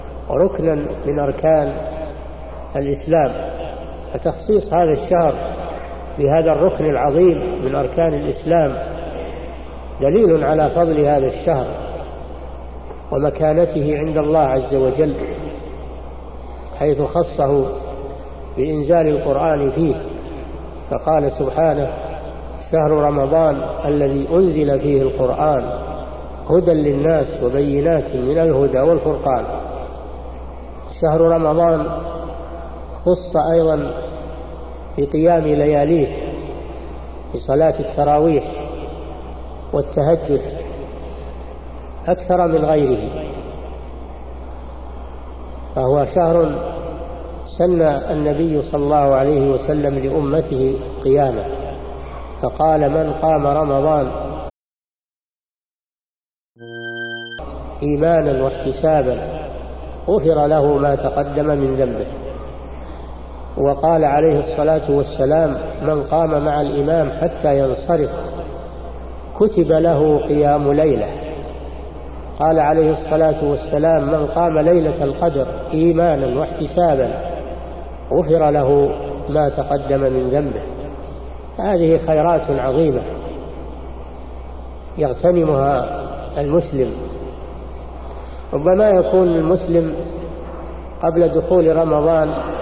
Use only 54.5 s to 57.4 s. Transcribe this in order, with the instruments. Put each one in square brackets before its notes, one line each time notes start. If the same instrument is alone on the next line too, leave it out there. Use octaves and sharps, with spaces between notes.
[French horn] A#2 [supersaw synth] G6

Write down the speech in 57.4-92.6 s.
إيمانا واحتسابا غفر له ما تقدم من ذنبه. وقال عليه الصلاة والسلام من قام مع الإمام حتى ينصرف كتب له قيام ليلة. قال عليه الصلاة والسلام من قام ليلة القدر إيمانا واحتسابا غفر له ما تقدم من ذنبه. هذه خيرات عظيمة يغتنمها المسلم. ربما يكون المسلم قبل دخول رمضان